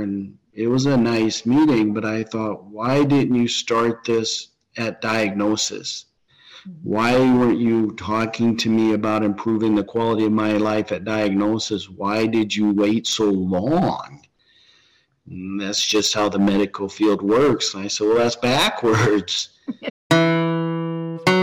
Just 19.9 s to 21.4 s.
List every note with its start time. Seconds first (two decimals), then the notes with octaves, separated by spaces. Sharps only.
20.11 E3
21.27 F#3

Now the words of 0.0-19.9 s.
and it was a nice meeting. But I thought, why didn't you start this at diagnosis? Why weren't you talking to me about improving the quality of my life at diagnosis? Why did you wait so long? And that's just how the medical field works. And I said, well, that's backwards.